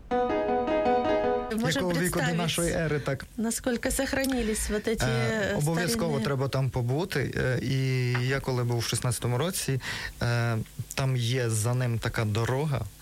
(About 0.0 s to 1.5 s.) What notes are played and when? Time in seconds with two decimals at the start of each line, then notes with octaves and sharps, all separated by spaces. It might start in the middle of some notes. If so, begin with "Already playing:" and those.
0.11 B3
0.29 D#4 G#4
0.48 B3
0.67 D#4 G#4
0.85 B3
1.05 D#4 G#4
1.24 B3